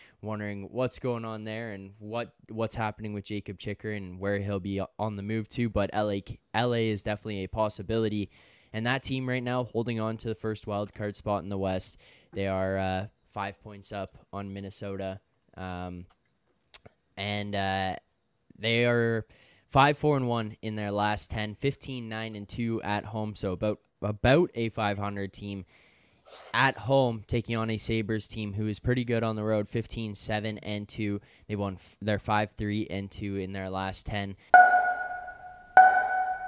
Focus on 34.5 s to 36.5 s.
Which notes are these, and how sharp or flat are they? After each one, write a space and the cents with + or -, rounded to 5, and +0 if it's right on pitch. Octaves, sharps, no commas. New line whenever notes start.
F#5 -30
F#5 +10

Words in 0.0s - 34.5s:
wondering what's going on there and what what's happening with Jakob Chychrun and where he'll be on the move to. But LA LA is definitely a possibility, and that team right now holding on to the first wild card spot in the West. They are uh, five points up on Minnesota, um, and uh, they are five four and one in their last 10 15 9 and 2 at home. So about about a 500 team at home taking on a sabres team who is pretty good on the road 15 7 and 2 they won f- their 5 3 and 2 in their last 10